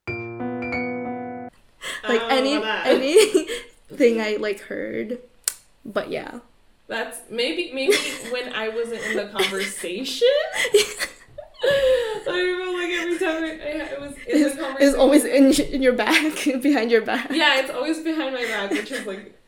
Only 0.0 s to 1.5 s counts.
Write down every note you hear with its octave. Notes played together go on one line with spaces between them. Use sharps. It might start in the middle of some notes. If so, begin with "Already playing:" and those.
A#2 D7
B3
D7
B3 C#7
B3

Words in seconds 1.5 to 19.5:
like oh, don't any anything I like heard. But yeah. That's maybe maybe when I wasn't in the conversation. I remember like every time I, I was in It's, the conversation. it's always in in your back, behind your back. yeah, it's always behind my back, which is like